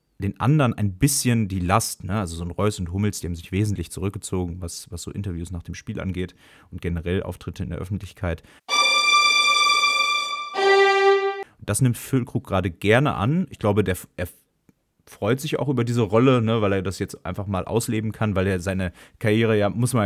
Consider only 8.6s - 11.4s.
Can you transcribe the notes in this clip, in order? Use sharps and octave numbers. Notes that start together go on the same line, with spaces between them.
D6
G4